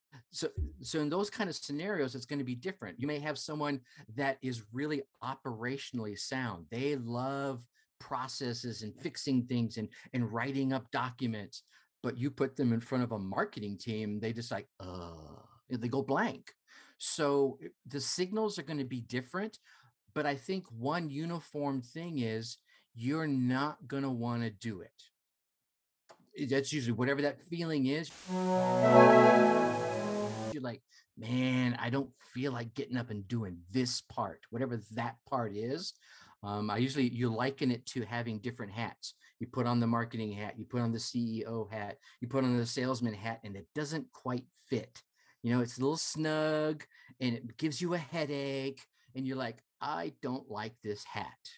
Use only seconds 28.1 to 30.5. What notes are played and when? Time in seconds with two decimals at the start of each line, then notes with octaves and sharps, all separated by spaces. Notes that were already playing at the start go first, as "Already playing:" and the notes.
28.28 F#3
28.55 B2
28.82 A3 E5
28.96 G#5
29.09 B2 E5
29.23 G#5
29.36 E3
29.63 A2
29.92 G#3
30.19 A2